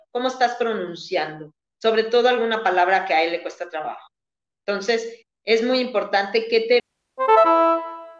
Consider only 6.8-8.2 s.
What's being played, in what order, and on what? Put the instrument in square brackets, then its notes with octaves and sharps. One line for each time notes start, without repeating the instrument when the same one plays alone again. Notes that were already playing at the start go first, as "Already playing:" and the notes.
[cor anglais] C5
A4
E5
E4